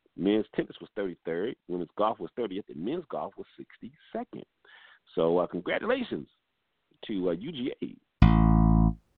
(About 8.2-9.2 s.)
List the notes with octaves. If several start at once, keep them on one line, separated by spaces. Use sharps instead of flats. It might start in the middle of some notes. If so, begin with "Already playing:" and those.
A1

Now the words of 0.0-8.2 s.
Men's tennis was 33rd. Women's golf was 30th. And men's golf was 62nd. So, uh, congratulations to uh, UGA